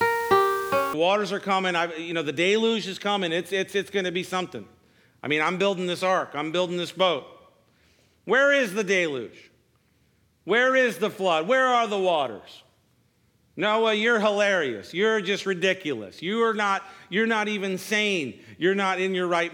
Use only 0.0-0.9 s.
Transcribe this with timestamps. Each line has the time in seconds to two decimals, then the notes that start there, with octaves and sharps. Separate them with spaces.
0.01 A#4
0.31 G4
0.72 C#4